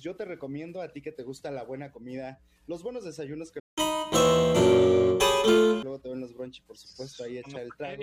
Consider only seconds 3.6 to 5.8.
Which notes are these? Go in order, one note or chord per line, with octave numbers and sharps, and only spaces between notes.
D#4 B5
D#2 E3 C5 E5 C#6
F#2 A#2 D4
G4 G#4 C#5 A5 B5 D#6
A3 F4